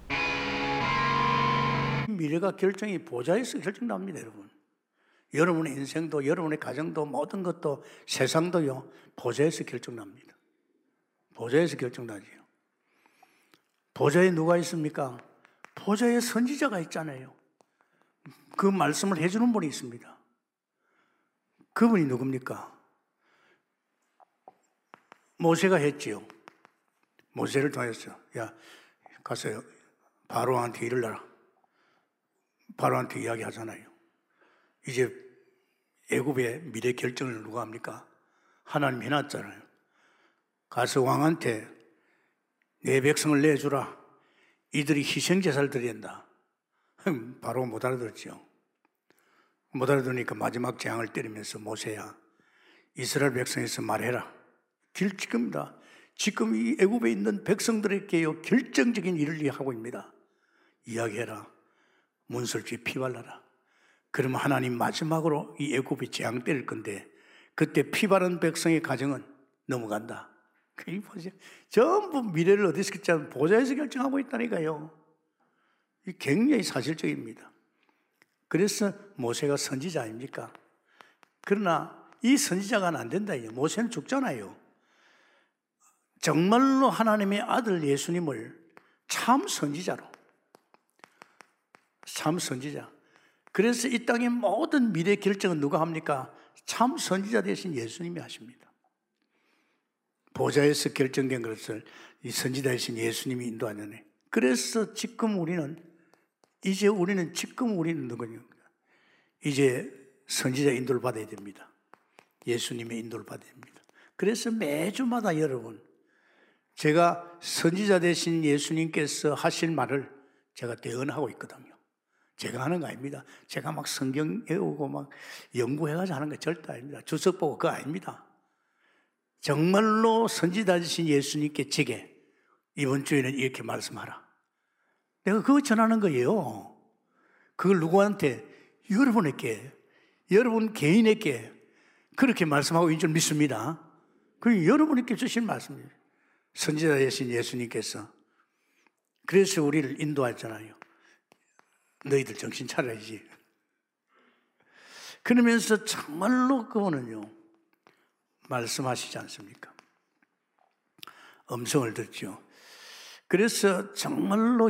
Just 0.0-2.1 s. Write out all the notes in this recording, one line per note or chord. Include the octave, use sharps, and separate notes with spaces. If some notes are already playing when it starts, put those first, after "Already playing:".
C#3 B4
C#2 A#3 E5 B5 C6